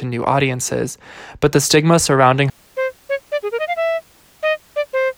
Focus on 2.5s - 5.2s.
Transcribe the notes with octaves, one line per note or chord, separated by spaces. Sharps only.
C5
C#5
D5
G#4
A#4
D#5
F5
E5
D#5
D5
C5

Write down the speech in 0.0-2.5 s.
new audiences, but the stigma surrounding